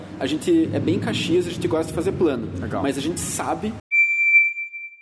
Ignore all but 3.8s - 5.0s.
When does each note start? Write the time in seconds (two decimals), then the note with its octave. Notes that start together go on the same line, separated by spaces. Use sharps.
3.92 D7